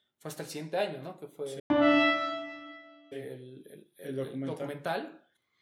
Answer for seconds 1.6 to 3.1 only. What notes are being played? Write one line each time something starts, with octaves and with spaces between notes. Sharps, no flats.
D4
E5